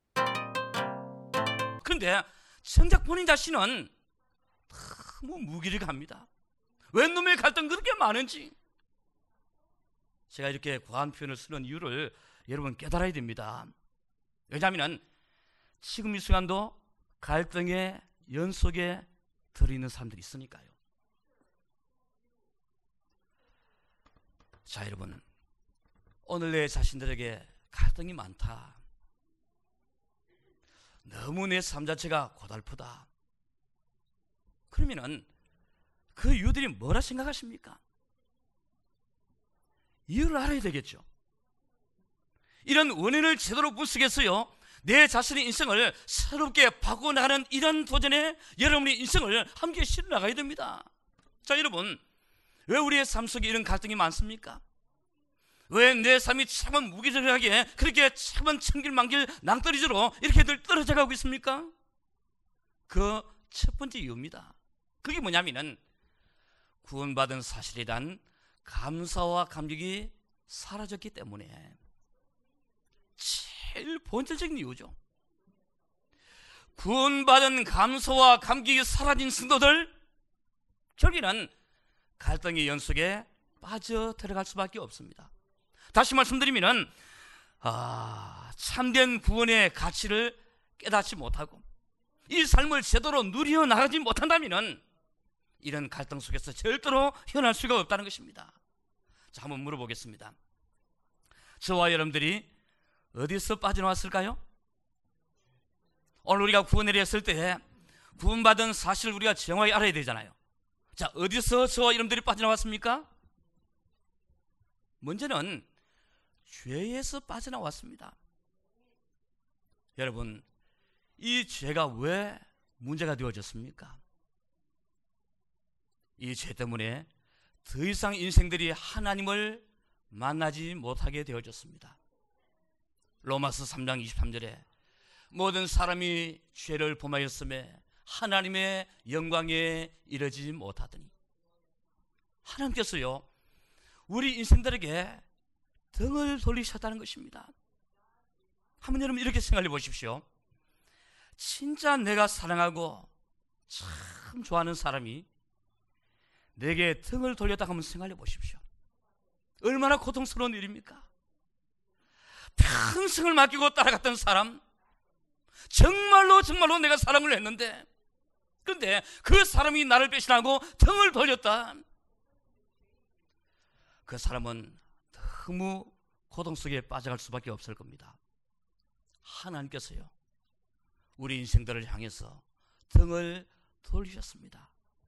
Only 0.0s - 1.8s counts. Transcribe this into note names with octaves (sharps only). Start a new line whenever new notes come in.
A#2 G3 C4 C5
D5
D#5
C5
C3 G3 A#3
A2 A3 C4 C5
D5
C5